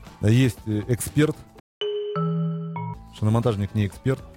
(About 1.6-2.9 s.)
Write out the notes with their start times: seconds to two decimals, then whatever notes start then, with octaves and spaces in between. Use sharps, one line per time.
1.81 G#4
2.16 E3
2.76 A#2